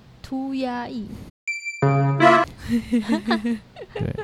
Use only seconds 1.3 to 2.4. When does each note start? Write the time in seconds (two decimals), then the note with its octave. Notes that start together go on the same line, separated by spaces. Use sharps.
1.48 D7
1.82 C#3
2.20 A#3 E4 F4 E5